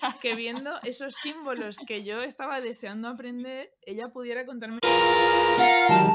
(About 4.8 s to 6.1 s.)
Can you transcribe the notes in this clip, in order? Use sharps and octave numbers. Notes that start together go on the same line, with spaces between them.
F4 G#4 A#4 B4
F4 F#5
D#3 F#3 G3 A5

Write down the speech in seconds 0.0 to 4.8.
que viendo esos símbolos que yo estaba deseando aprender, ella pudiera contarme Mm.